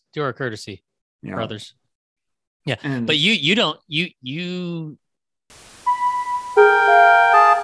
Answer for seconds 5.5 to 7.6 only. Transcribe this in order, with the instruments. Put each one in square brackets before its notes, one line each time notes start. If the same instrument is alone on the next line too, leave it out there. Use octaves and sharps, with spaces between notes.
[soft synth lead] B5
[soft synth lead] G#4 [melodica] A#4 G5
[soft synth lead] F5
[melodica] G#4 A5